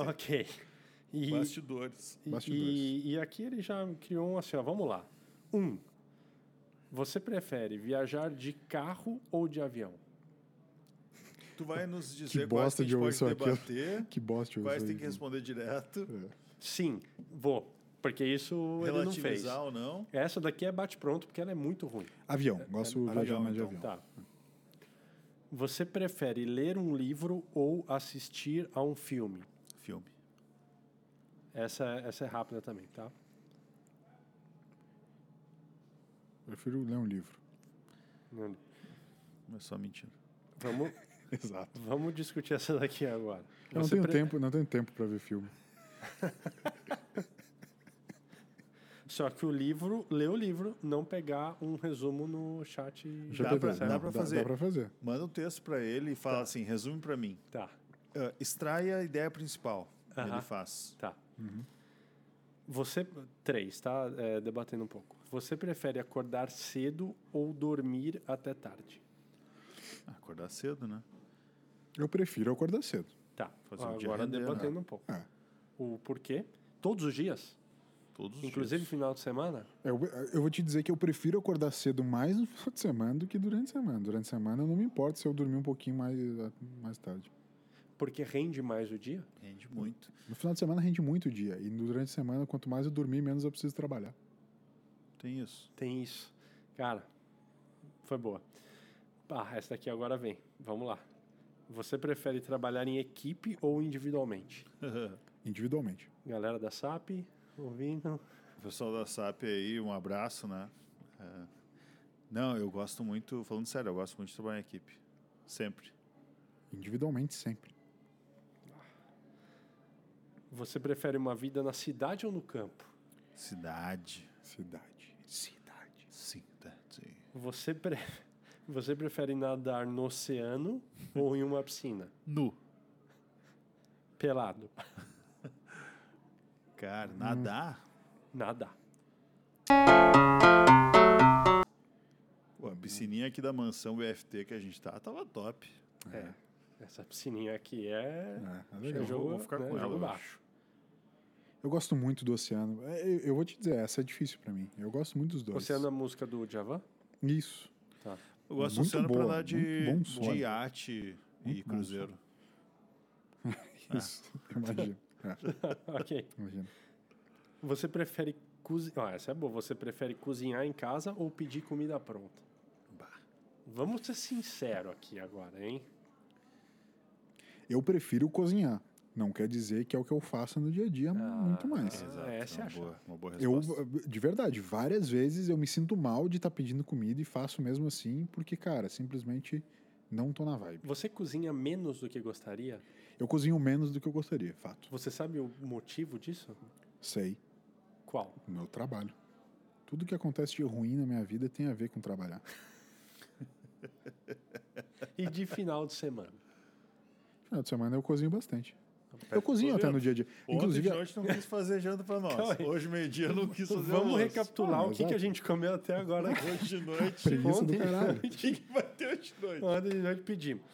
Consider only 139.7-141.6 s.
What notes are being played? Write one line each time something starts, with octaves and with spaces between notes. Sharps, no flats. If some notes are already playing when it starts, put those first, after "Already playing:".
Already playing: C#4
F3 A3
C#3
F3 A3
C3
F#3 A3
C3
F#3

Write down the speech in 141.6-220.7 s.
Pô, a piscininha aqui da mansão BFT que a gente tá, tava top. É. Essa piscininha aqui é. É, é legal. jogo, Vou ficar né, com ela, jogo eu baixo. Eu gosto muito do oceano. É, Eu, eu vou te dizer, essa é difícil pra mim. Eu gosto muito dos dois. Oceano é a música do Javan? Isso. Tá. Eu gosto do Muito oceano pra boa, andar de, muito bom som. de iate e Muito bom cruzeiro. Isso. Imagino. É, ok. imagino. Você prefere Ah, essa é boa. Você prefere cozinhar em casa ou pedir comida pronta? Bah. Vamos ser sinceros aqui agora, hein? Eu prefiro cozinhar. Não quer dizer que é o que eu faço no dia a dia muito mais. exato. essa é uma, a boa, uma boa Eu, resposta. de verdade, várias vezes eu me sinto mal de estar pedindo comida e faço mesmo assim, porque, cara, simplesmente não tô na vibe. Você cozinha menos do que gostaria? Eu cozinho menos do que eu gostaria, fato. Você sabe o motivo disso? Sei, Qual? meu trabalho. Tudo que acontece de ruim na minha vida tem a ver com trabalhar. E de final de semana? Final de semana eu cozinho bastante. Eu cozinho até no dia a dia. Ontem Inclusive, não quis fazer janta pra nós. Calma aí. Hoje, meio-dia, não quis fazer Vamos almoço. recapitular Ah, o que, que a gente comeu até agora. Hoje de noite. preguiça do Ontem- caralho. O que, que vai ter hoje de noite? Ontem de noite pedimos.